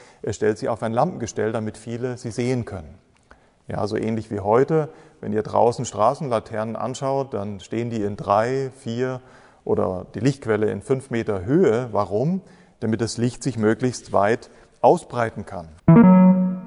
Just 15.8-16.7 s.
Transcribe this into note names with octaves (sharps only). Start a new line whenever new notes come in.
E3
A#3
F#3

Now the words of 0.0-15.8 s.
er stellt sie auf ein Lampengestell, damit viele sie sehen können. Ja, so ähnlich wie heute, wenn ihr draußen Straßenlaternen anschaut, dann stehen die in drei, vier oder die Lichtquelle in fünf Meter Höhe. Warum? Damit das Licht sich möglichst weit ausbreiten kann.